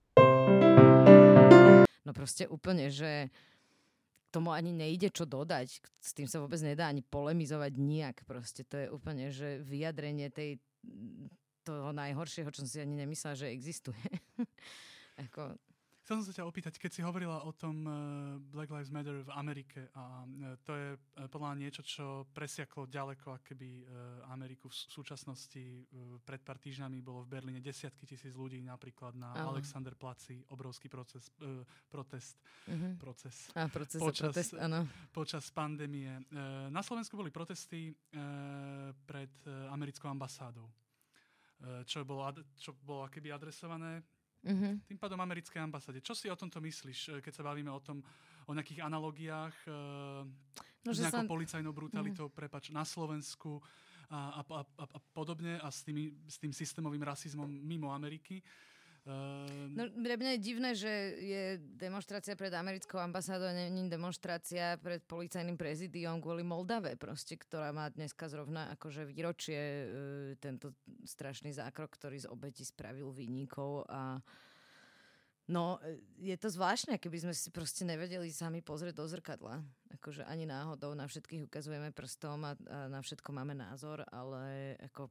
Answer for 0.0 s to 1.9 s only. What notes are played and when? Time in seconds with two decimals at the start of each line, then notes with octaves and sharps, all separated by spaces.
0.17 C3 C5
0.47 G3
0.61 E4
0.77 C3
1.06 G3 D4
1.36 C3
1.51 F4
1.65 G3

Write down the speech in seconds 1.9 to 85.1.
No proste úplne, že tomu ani nejde čo dodať. S tým sa vôbec nedá ani polemizovať nijak. Proste to je úplne, že vyjadrenie tej, toho najhoršieho, čo som si ani nemyslela, že existuje. Ako, Chcel som sa ťa opýtať, keď si hovorila o tom eh, Black Lives Matter v Amerike a eh, to je eh, podľa niečo, čo presiaklo ďaleko, keby Ameriku v súčasnosti pred pár týždňami bolo v Berlíne desiatky tisíc ľudí napríklad na uh. Alexander Placi, obrovský proces, protest, uh-huh. proces, a, proces počas, protest, áno. počas pandémie. Na Slovensku boli protesty pred americkou ambasádou čo bolo, čo bolo keby adresované Mm-hmm. Tým pádom americkej ambasáde. Čo si o tomto myslíš, eh, keď sa bavíme o tom, o nejakých analogiách e, no, s nejakou sa... policajnou brutalitou, mm-hmm. prepač, na Slovensku a, a, a, a podobne a s, tými, s tým systémovým rasizmom mimo Ameriky? Uh... No, pre mňa je divné, že je demonstrácia pred americkou ambasádou, není demonstrácia pred policajným prezidiom kvôli Moldave, proste, ktorá má dneska zrovna akože výročie uh, tento strašný zákrok, ktorý z obeti spravil výnikov a No, je to zvláštne, keby sme si proste nevedeli sami pozrieť do zrkadla. Akože ani náhodou na všetkých ukazujeme prstom a, a na všetko máme názor, ale ako